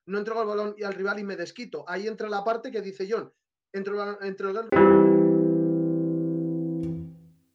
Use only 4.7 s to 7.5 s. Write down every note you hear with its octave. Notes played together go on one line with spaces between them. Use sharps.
E3 G3 C4 F4 G4